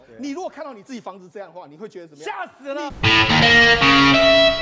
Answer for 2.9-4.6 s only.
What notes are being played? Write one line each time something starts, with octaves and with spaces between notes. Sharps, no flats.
A2
D#2
A#3
C#3
E5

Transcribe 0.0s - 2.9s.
你如果看到你自己房子这样的话，你会觉得怎么样？吓死了！